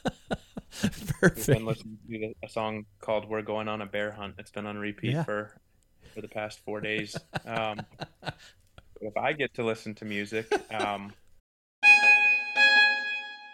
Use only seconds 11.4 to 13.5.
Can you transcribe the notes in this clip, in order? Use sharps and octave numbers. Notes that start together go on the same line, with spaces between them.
G#5
G#5